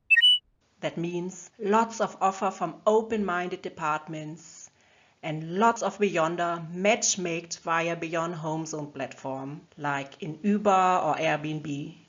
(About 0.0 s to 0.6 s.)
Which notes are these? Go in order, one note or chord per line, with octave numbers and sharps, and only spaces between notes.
E7
A#6
F#7